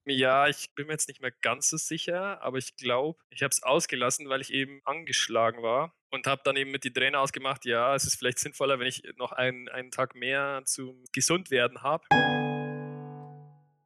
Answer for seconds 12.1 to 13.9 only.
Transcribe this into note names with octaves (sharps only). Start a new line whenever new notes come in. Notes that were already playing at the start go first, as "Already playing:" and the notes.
D3 B3 G#5